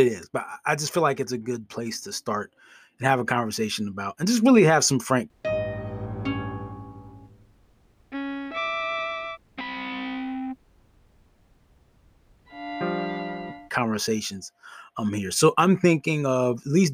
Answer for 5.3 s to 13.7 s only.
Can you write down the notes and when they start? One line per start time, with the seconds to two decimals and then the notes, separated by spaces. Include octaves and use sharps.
5.45 A1 G2 D#5
6.25 C#4
8.12 C#4
8.53 E5 D6
9.58 C4 B5
12.52 D4 F5 B5
12.81 F3 G3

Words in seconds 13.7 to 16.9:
conversations um here. So I'm thinking of at least